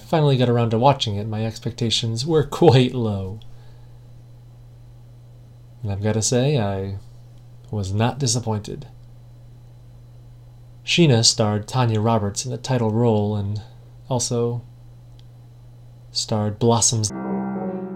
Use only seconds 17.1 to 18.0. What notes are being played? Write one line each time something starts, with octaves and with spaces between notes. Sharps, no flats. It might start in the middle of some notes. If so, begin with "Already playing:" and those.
Already playing: C2 C3
G3
F#3